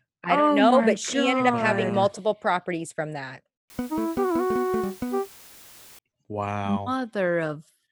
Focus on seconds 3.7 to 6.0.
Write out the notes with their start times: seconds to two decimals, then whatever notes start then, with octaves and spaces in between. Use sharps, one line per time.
3.79 B3
3.91 D#4
3.98 A3 E4
4.17 B3 G4
4.25 F#4
4.32 E4
4.35 B3
4.39 F#4
4.50 A3
4.56 B3
4.74 A3
4.83 G3
5.02 B3
5.12 G4